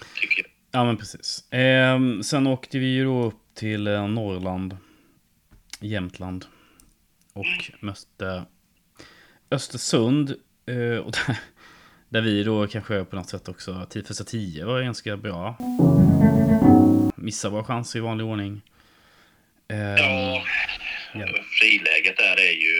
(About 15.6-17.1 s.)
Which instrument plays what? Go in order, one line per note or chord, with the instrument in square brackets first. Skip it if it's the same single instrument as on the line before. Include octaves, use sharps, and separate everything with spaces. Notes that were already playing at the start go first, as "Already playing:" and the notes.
Already playing: [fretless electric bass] B3
[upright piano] F#1 F#2 E3
[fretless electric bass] F#3
G#3
A3
A3
A3
[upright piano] G#2 D#3 F#3 C#4 [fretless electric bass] B3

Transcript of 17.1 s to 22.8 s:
Missade våra chanser i vanlig ordning. Ehm, Ja, ja. friläget där är ju...